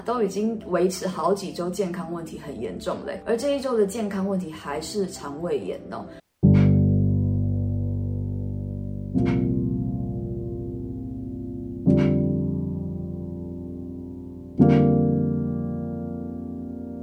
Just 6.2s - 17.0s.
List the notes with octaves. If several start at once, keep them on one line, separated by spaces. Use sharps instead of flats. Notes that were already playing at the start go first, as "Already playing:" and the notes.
G1 G2 D3 G3
C2 A#2 F3
F2 D3 G3
F2 D3 G3 A#3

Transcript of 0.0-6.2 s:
都已经维持好几周健康问题很严重嘞，而这一周的健看问题还是肠胃炎哦。